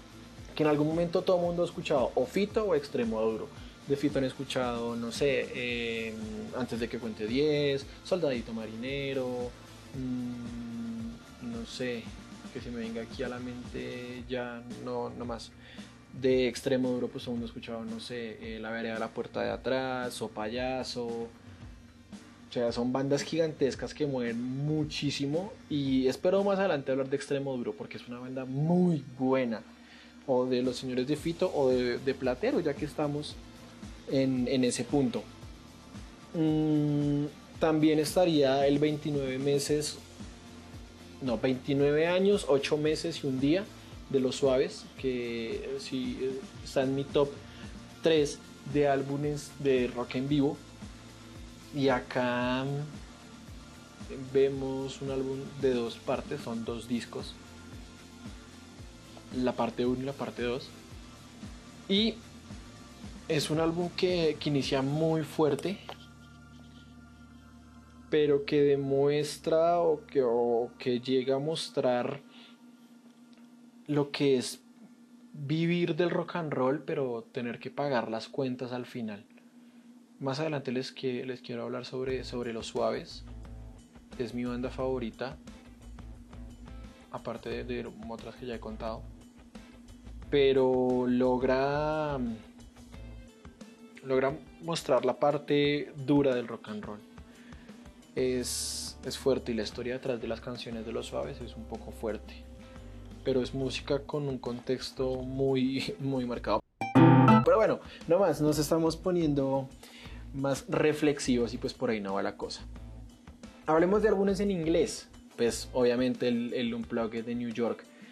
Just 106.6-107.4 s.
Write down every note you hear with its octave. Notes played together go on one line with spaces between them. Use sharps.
G5
C3 E3 B3 C#4 B4
A3 B4 E6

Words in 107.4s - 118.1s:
Pero bueno, no más, nos estamos poniendo más reflexivos y pues por ahí no va la cosa. Hablemos de álbumes en inglés. Pues obviamente el, el Unplugged de New York